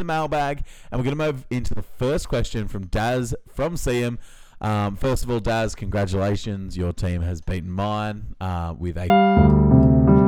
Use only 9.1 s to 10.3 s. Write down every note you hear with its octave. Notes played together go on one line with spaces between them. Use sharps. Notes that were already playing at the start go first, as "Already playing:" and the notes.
Already playing: G3 F5
D2
C3
G3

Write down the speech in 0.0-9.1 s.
the mailbag, and we're going to move into the first question from Daz from CM. Um, first of all, Daz, congratulations! Your team has beaten mine uh, with a